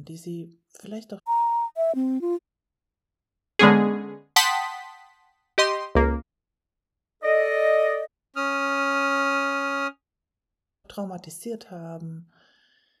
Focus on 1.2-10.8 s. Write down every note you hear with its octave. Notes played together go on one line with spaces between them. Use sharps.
A#5
E5
C4
F4
D3 G#3 B3 C#4 G#4
F#5 G5 A5 C6 D#6 B6
G4 D#5 C6
C#2 A#3
A4 D5 D#5
C#4 D#6 F6